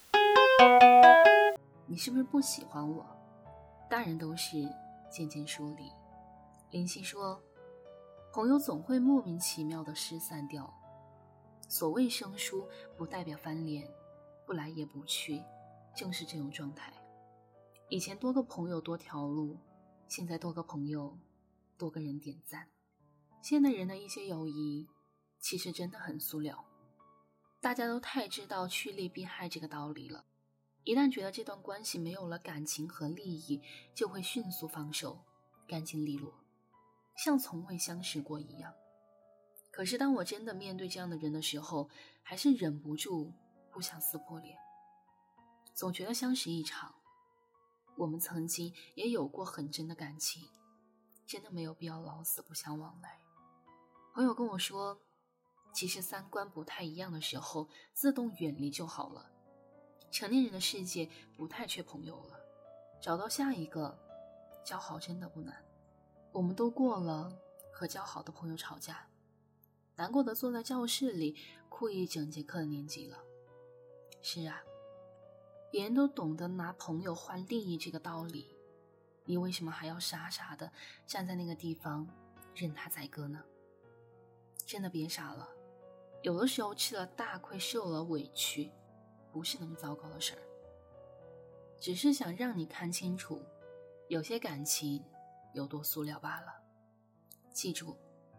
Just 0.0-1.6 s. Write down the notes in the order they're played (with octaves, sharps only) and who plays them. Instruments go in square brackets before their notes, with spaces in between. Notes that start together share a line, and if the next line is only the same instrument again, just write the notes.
[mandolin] G#4
C5
B3
B3
E4
G#4